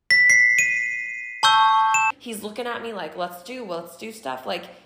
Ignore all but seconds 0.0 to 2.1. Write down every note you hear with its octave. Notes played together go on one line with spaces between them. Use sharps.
B6
C7
D#7
A5 C#6 E6 G6
E7